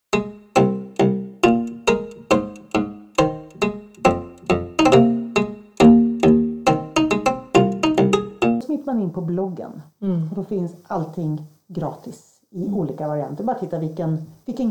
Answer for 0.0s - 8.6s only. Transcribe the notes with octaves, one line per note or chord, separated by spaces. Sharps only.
G#3
C2 C4
C2
A#2 F4
G#3 A#4
G#2 C5
G#2
D#3 C5
G#3
F2 C4
F2
D#4
C4
C3 A#3
G#3
D#2 A#3
D#2
D#3 C4
D#4
G#3
C4
C2 F4
D#4
C2
G#4
A#2